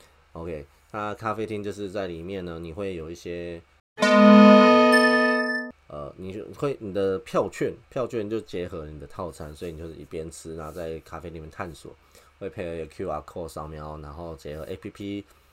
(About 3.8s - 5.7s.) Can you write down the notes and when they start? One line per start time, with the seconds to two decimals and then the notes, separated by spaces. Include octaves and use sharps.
4.02 G#3 B3 A4 D#5
4.92 A6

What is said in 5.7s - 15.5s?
呃，你会你的票券，票券就结合你的套餐，所以你就是一边吃，然后在咖啡里面探索，会配合一个 QR code 扫描，然后结合 APP，